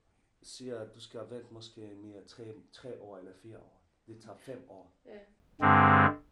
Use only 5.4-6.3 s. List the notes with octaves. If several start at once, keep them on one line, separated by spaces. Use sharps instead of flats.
G2 D3 G#3 C4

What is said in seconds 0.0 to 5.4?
siger, at du skal vente måske mere tre, tre år eller fire år. Det tager fem år. Ja.